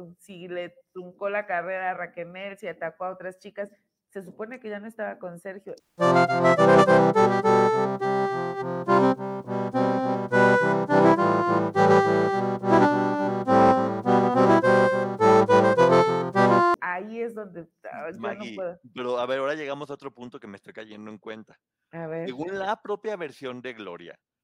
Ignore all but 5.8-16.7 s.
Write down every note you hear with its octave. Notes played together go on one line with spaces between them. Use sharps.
C3 F3 D5
F5
C3 F3 F5
E5
C3 E3 G3 D5
C5
D5
C3 E3 G3 C5
B2 G3 A4
G4
B2 G3 A4
C3 G3
C3 G3 G4
C3 F3
C3 F3
C3 G3 F4
C4
C3 G3
B2 G3
B2 G3 C4
B2 G3
B2 G3 B4
C3 E3 G3
C3 E3 G3 D4
E4
A2 E3 G3 F4
A2 E3 G3
A2 E3 G3 G4
G4
A2 E3 G3
B2 G3
B2 G3
E4
D4
B2 G3
B2 G3
A2 G3 C4
A2 G3
B2 G3 B3
B3
B2 G3 C4
E4
B2 G3 C5
B2 G3
A2 G3 A4
A2 G3 B4
C5
C3 F3 B4
A4
C3 F3
B2 G3 G4
F4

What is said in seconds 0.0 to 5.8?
si le truncó la carrera a Raquel, si atacó a otras chicas, se supone que ya no estaba con Sergio.